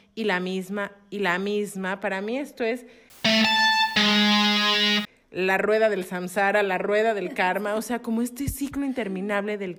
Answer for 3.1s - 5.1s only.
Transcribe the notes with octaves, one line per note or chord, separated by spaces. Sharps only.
A3
A5
G#3